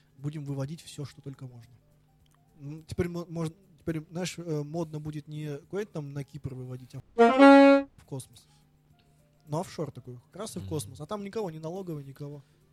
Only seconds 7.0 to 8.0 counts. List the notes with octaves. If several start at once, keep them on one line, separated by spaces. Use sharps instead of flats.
A#3
C4
C#4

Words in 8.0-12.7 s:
в космос. Ну, офшор такой, как раз и в космос. А там никого, ни налоговой, никого.